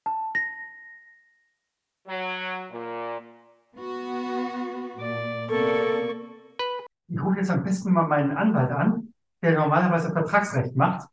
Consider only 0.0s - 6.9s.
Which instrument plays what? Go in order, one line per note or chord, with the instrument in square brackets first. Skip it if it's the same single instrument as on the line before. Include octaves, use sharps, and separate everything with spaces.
[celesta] A5
A#6
[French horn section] F#3
A#2
[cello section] B3 F#4
[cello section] A#2 [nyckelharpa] D5
[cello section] C3 B3 D5 [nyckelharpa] A#3 C#6 [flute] A4
[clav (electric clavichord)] B4